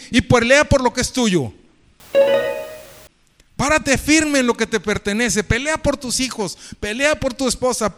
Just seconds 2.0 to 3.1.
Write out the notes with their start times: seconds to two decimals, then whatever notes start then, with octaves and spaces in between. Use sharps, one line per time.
2.15 C#5
2.21 A5
2.27 B4
2.34 D#5